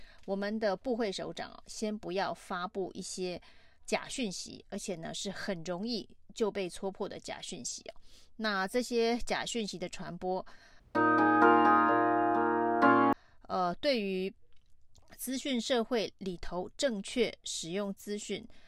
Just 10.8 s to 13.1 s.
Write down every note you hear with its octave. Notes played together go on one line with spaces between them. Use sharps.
A#2 D#4
D#4 G#4
A#3 F4 A#4
D#4 G#4
A#2
A#3
A#2 C#4 F4